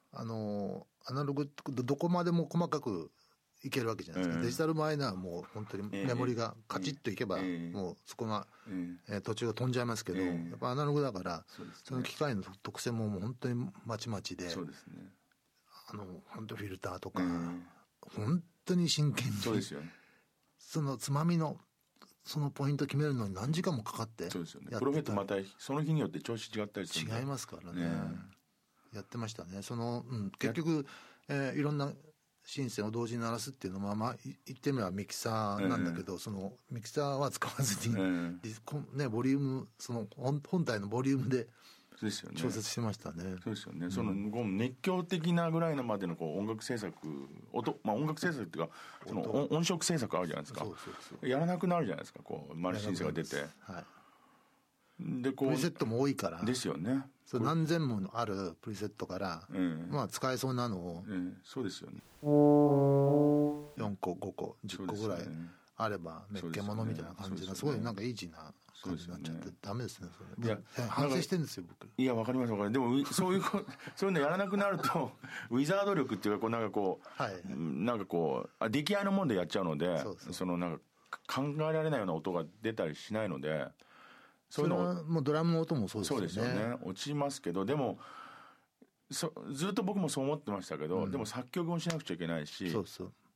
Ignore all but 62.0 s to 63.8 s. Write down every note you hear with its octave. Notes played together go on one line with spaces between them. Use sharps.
D3
C#3
D3